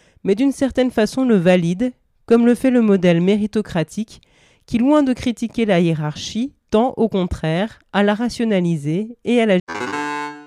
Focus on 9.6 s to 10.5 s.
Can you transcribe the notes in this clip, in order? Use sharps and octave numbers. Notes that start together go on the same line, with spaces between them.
E2
G#2
B2
G2
D3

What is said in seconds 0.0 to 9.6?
mais d'une certaine façon le valident, comme le fait le modèle méritocratique, qui, loin de critiquer la hiérarchie, tend au contraire à la rationaliser et à la